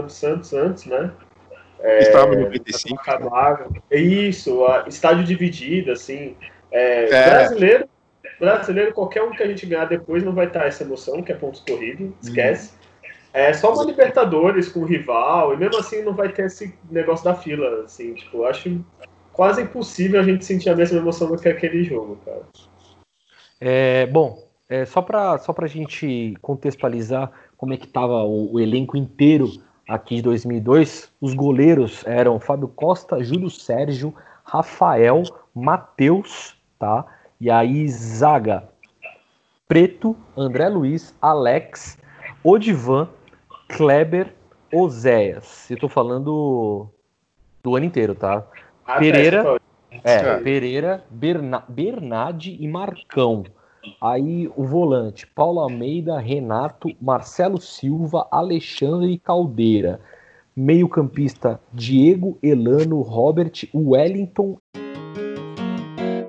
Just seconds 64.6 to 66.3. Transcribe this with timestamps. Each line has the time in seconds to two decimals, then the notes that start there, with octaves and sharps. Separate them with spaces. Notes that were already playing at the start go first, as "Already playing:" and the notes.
64.74 G#3 C#4
64.95 D#3
65.15 G#3 C#4
65.36 D#3
65.57 F#3 A#3 E4
65.77 D#3
65.97 F#3 A#3 E4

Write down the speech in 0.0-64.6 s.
o Santos antes, né, é, Estava em 95. Isso, estádio dividido, assim. É, é. Brasileiro, brasileiro, qualquer um que a gente ganhar depois não vai estar essa emoção, que é pontos corridos, esquece. Hum. É só uma Libertadores com o rival, e mesmo assim não vai ter esse negócio da fila, assim, tipo, acho quase impossível a gente sentir a mesma emoção do que aquele jogo, cara. É, bom, é, só para só a gente contextualizar como é que tava o, o elenco inteiro aqui de 2002, os goleiros eram Fábio Costa, Júlio Sérgio, Rafael, Matheus, tá? E aí Zaga, Preto, André Luiz, Alex, Odivan, Kleber, Oséias. Eu tô falando do ano inteiro, tá? Ah, Pereira, é, Pereira, Berna, Bernardi e Marcão. Aí o volante, Paulo Almeida, Renato, Marcelo Silva, Alexandre Caldeira. Meio-campista, Diego, Elano, Robert, Wellington,